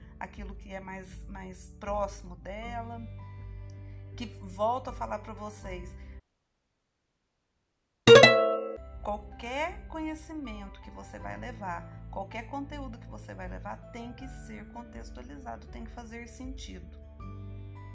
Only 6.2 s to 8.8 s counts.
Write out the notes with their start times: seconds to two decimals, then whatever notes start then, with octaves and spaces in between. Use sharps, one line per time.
8.07 A#4
8.15 C#5
8.23 E5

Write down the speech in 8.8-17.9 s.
qualquer conhecimento que você vai levar, qualquer conteúdo que você vai levar, tem que ser contextualizado, tem que fazer sentido